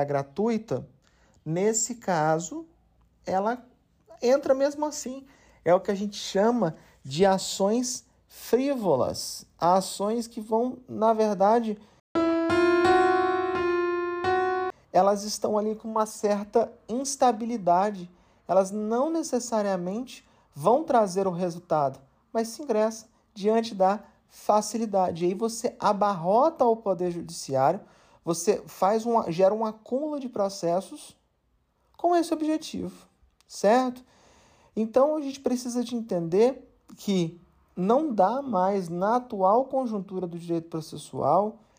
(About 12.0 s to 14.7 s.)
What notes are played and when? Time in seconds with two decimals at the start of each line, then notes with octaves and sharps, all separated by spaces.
12.15 E4
12.50 F4
12.85 F#4
13.55 F4
14.24 F#4